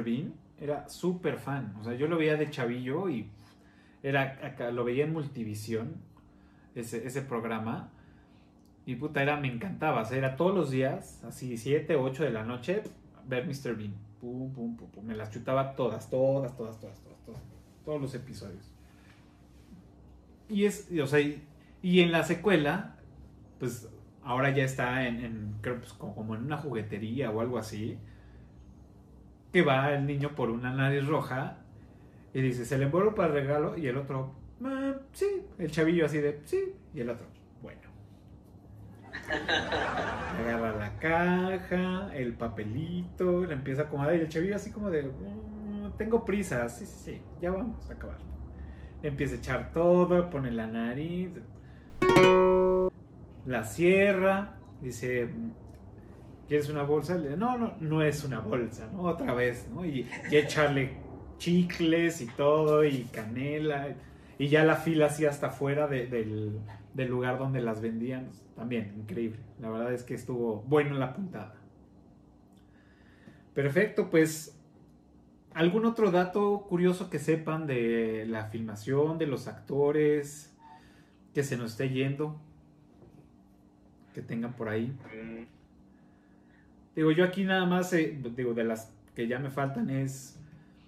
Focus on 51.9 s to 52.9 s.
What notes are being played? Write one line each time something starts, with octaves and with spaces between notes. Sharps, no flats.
F#4
A#4
F#3
B4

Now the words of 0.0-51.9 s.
Bean. Era súper fan. O sea, yo lo veía de chavillo y era acá, lo veía en Multivisión, ese, ese programa. Y puta, era, me encantaba. O sea, era todos los días, así 7, 8 de la noche, ver Mr. Bean. Pum, pum, pum, pum. Me las chutaba todas, todas, todas, todas, todas, todas. Todos los episodios. Y es, o sea, y en la secuela, pues ahora ya está en, creo, pues, como en una juguetería o algo así. Que va el niño por una nariz roja y dice, se le envuelve para el regalo. Y el otro, ah, sí. El chavillo así de, sí. Y el otro. Agarra la caja, el papelito, le empieza a acomodar. Y el chavillo así como de, mm, tengo prisa, sí, sí, sí, ya vamos a acabar. empieza a echar todo, pone la nariz